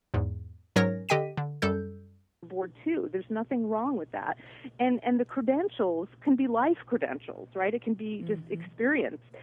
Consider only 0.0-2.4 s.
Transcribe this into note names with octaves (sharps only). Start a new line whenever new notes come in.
E2 G#2
G#2 F#3 C#4 A#4 C#5 A#6
D3 G4 D#5 G5 B6 D#7
D3
F#2 G3 A4 G6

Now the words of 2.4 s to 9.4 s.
board too. There's nothing wrong with that, and and the credentials can be life credentials, right? It can be just mm-hmm. experience.